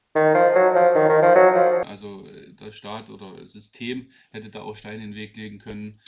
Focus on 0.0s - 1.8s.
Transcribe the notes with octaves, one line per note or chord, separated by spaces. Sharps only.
D#3
F3
F#3
F3
D#3
D#3
F3
F#3
F3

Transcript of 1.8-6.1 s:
Also äh, der Staat oder System hätte da auch Steine in den Weg legen können,